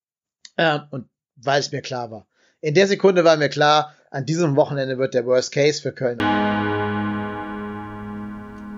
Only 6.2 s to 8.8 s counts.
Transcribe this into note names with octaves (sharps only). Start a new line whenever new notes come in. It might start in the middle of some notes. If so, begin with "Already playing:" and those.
Already playing: G#2 G#3 B3 F#6